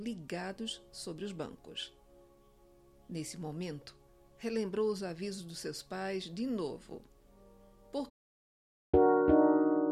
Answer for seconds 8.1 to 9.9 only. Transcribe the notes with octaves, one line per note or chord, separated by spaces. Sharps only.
D4 F#4 A#4
D4 D#4